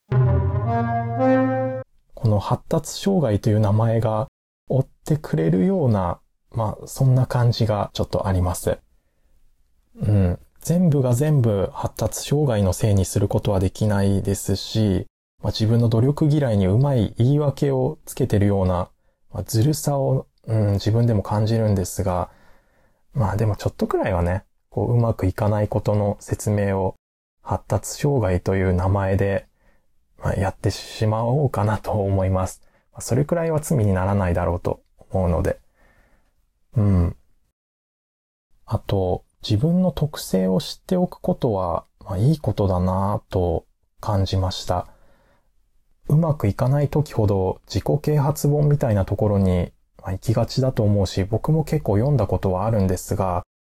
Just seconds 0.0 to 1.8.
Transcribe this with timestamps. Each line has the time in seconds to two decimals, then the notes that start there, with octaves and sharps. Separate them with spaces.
0.11 C3 G#3
0.25 F2 G3
0.39 G2
0.52 A#2 G#3
0.65 A#3
1.18 C4